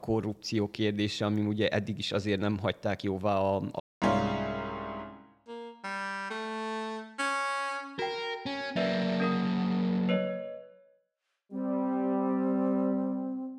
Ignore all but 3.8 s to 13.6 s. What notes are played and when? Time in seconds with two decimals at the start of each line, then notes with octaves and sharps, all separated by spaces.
4.02 C2 G#2 G3 C#4 F4
5.48 A#3
5.84 G3
6.30 A3
7.19 C#4
7.99 F#4 A#4 G5
8.46 C#4
8.76 F#3 A#3 B4 D5 E5
9.20 C#4 A#4 D#6
10.09 B4 C#5 D#5
11.52 G3 C4